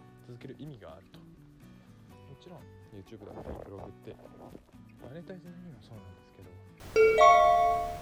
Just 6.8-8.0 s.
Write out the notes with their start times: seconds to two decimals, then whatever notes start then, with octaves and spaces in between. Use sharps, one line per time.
6.96 A4
7.18 D#5 F5 C#6 C#7